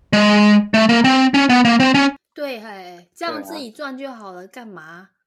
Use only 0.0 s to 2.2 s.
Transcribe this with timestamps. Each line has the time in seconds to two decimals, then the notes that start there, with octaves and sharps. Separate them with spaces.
0.13 G#3
0.74 A3
0.89 A#3
1.04 C4
1.34 C#4
1.50 B3
1.65 A#3
1.80 C4
1.94 C#4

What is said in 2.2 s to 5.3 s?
对，嘿，这样自己赚就好了，干嘛